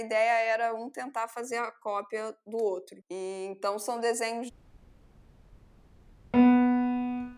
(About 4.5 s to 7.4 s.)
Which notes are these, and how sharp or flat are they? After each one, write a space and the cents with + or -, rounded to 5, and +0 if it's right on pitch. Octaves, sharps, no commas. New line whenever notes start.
B3 +0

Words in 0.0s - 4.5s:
ideia era um tentar fazer a cópia do outro. E então são desenhos